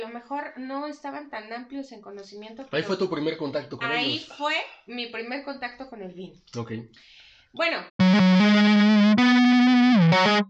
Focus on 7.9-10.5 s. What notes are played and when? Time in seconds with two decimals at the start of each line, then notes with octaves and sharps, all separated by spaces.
8.00 F#3
8.13 G#3
8.20 F#3
8.40 G#3
9.18 B3
10.00 E3
10.12 F#3
10.26 G#3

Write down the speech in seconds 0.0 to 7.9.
lo mejor no estaban tan amplios en conocimiento. Ahí fue tu primer contacto con ahí ellos. fue mi primer contacto con el vino. Ok. Bueno,